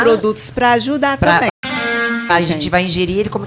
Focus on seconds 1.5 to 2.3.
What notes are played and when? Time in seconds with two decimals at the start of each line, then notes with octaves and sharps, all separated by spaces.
1.65 C4
1.71 D4
1.77 A#3